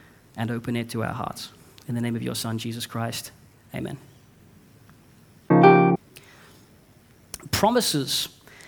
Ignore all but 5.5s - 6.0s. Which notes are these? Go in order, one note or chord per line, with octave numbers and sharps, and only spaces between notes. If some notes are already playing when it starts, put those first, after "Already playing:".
Already playing: C#3 F3 A#3 D#4
G4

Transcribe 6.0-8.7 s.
Promises